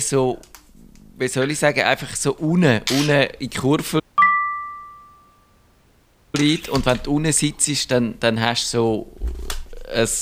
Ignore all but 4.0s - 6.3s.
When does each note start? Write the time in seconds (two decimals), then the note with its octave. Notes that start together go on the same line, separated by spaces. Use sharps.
4.18 D6 B6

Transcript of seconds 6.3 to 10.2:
liegt und wenn du unten sitzt, dann, dann hast du so ein